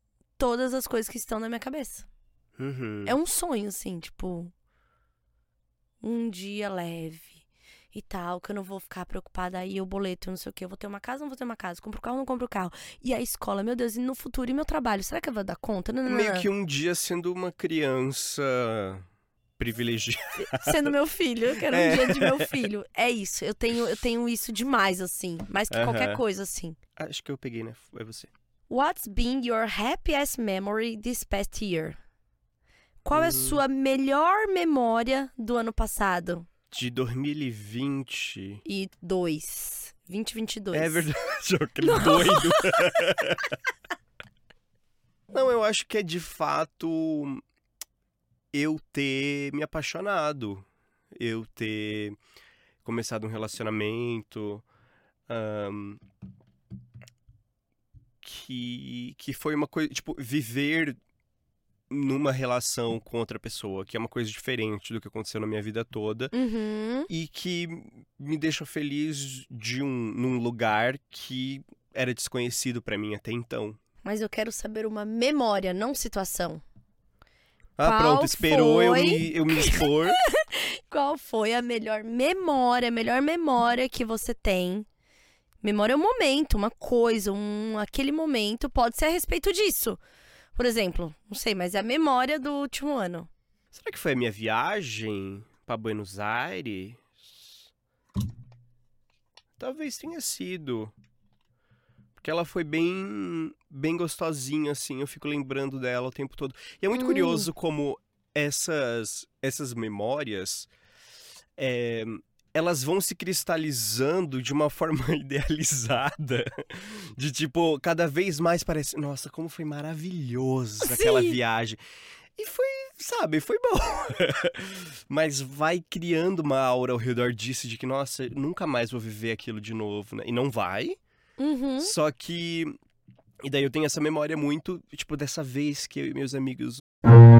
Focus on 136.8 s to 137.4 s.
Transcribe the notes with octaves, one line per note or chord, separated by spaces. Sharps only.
A#2